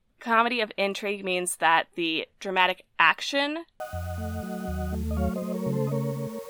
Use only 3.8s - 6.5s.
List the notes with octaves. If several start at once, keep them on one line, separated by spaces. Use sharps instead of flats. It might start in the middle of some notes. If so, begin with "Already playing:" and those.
Already playing: D#5 F#5
F2
A3
F#3
D#2
A3
D#5
F#3 C#5 F5
C5 D#5
A3
A#4 C#5
C#3
A4 C5
D#5
A3 A#4 C#5
A3